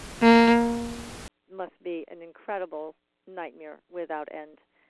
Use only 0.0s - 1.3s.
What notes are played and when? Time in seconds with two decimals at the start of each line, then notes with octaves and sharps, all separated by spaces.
0.23 A#3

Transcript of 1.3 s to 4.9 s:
must be an incredible nightmare without end.